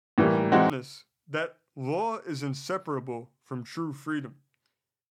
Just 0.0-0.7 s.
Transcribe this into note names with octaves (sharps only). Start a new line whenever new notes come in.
A2 E3 G3 A#3
E3 G#3 C4 D#4 F#4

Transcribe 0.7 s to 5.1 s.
this that law is inseparable from true freedom.